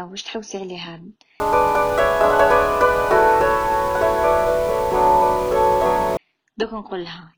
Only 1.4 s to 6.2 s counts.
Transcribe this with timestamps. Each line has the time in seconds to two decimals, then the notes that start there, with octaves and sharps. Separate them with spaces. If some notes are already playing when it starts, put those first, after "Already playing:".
Already playing: G#3 D4
1.53 B4 D5
1.75 D5 F#5
1.98 C#5 E5
2.20 G#3 D4 E5
2.30 F#5
2.39 C#5 E5
2.50 B4 D5
2.81 B4 D5
3.11 A3 E4 F#4 A4
3.41 A4 C#5
3.95 F#5
4.01 A3 E4 C#5 E5
4.23 B4 D5
4.46 B4 D5
4.69 A4 C#5
4.91 F#3 B3 D4 A4 C#5
5.21 B4 D5
5.51 A4 C#5
5.81 F#3 B3 D4 C#5 E5